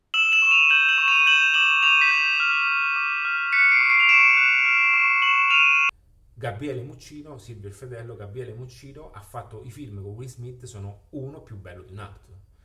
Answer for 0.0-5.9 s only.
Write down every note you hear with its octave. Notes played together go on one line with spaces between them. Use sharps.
E6 E7 F#7
E7 F#7
C#6
D#7 F7
G6 E7 F#7
E7 F#7
C#6
D#7 F7
G6 E7 F#7
D6 E7 F#7
D6 D#7 F7
B6
G6
F6
D6
D6
F6
F#6 B6 C#7
C7 D7
C#6
C7 D7
F7
C#6 D7 E7
F#6
F6
C#6
C#6 E7 F#7
F6 D#7 F7